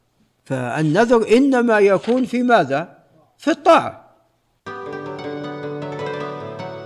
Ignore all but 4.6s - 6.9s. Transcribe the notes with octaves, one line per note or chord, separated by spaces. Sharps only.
B3 G4
D3
G4
F#3
F#5
D3
B3 F#5
D3
F#3 E5
A4
D3 B4
C5
D5
B3 E5
A2
F#3 F#5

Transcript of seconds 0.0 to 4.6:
فالنذر إنما يكون في ماذا؟ في الطاعة.